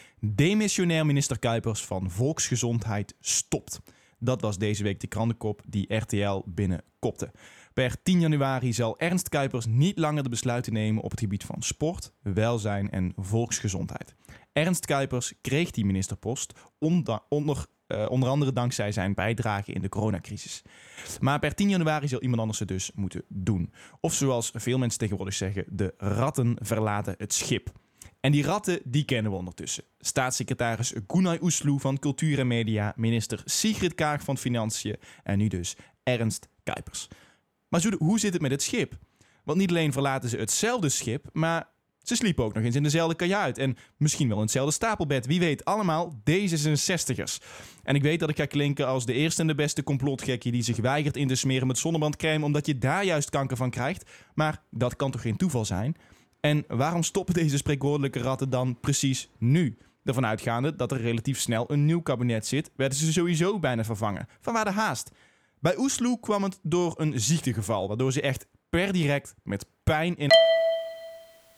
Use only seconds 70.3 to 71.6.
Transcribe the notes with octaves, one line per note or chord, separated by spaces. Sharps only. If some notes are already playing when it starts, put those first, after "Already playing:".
E5 G7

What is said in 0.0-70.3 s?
Demissionair minister Kuipers van Volksgezondheid stopt. Dat was deze week de krantenkop die RTL binnenkopte. Per 10 januari zal Ernst Kuipers niet langer de besluiten nemen op het gebied van sport, welzijn en volksgezondheid. Ernst Kuipers kreeg die ministerpost onder, eh, onder andere dankzij zijn bijdrage in de coronacrisis. Maar per 10 januari zal iemand anders het dus moeten doen. Of zoals veel mensen tegenwoordig zeggen, de ratten verlaten het schip. En die ratten, die kennen we ondertussen. Staatssecretaris Gunay Oesloe van Cultuur en Media, minister Sigrid Kaag van Financiën en nu dus Ernst Kuipers. Maar hoe zit het met het schip? Want niet alleen verlaten ze hetzelfde schip, maar ze sliepen ook nog eens in dezelfde kajuit. En misschien wel in hetzelfde stapelbed. Wie weet, allemaal D66'ers. En ik weet dat ik ga klinken als de eerste en de beste complotgekkie die zich weigert in te smeren met zonnebrandcrème omdat je daar juist kanker van krijgt. Maar dat kan toch geen toeval zijn? En waarom stoppen deze spreekwoordelijke ratten dan precies nu? Ervan uitgaande dat er relatief snel een nieuw kabinet zit, werden ze sowieso bijna vervangen. Vanwaar de haast? Bij Oesloe kwam het door een ziektegeval, waardoor ze echt per direct met pijn in